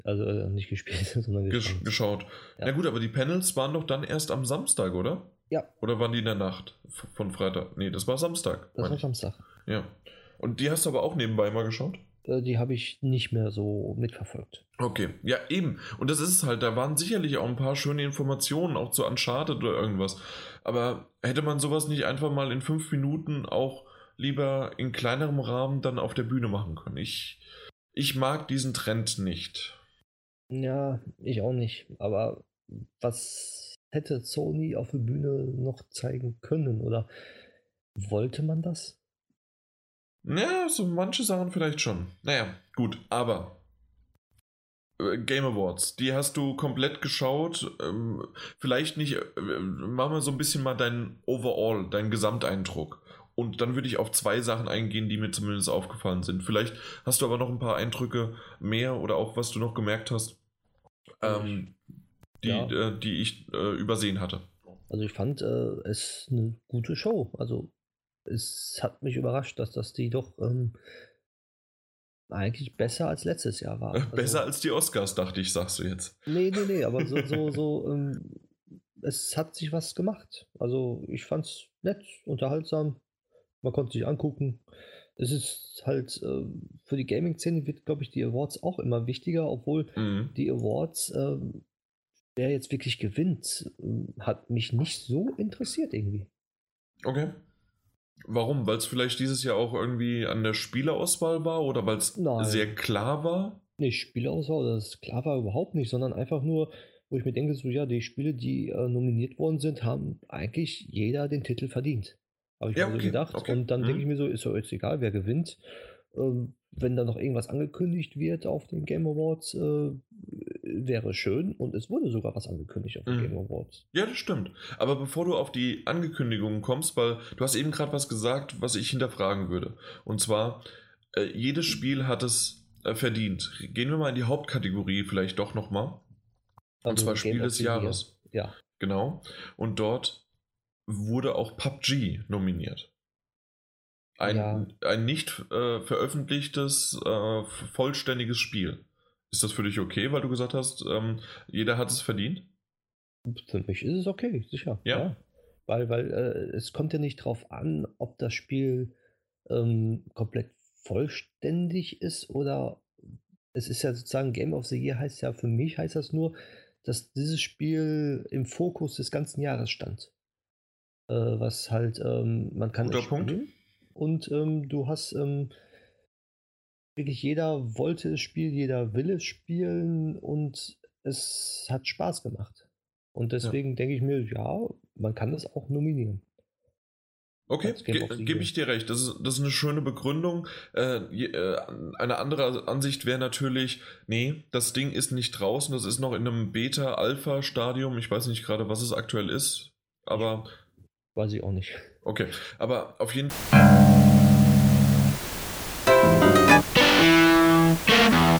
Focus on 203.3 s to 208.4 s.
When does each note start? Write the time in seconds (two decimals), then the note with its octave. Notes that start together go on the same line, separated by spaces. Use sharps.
203.53 C#2 G2
205.87 C3 E4 F4 C5
206.03 E2 G#2
206.21 G2 C#3 F#3 D#4 F5 F#5
206.35 D#5
206.48 E1 D4 B4 D5 G#5
206.77 B3 D4
206.99 E3
207.89 A3 A#3
208.12 E2